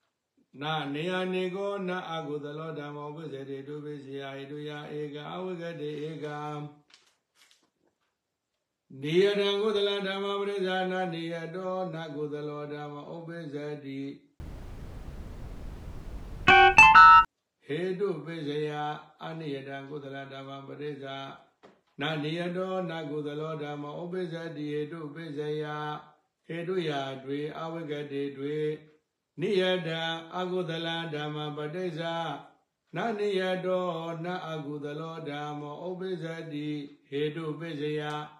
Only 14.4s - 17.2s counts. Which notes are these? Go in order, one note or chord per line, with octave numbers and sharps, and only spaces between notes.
F#4 G5
A5 C6
A#5 E6 F#6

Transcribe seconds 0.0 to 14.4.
နာနေယနိကောနအကုသလောဓမ္မောပိစတိတုပိစီယယေတုယဧကအဝဂတိဧကနိယတံကုသလဓမ္မပရိဇာနာနိယတောနကုသလောဓမ္မဥပ္ပဇ္ဇတိ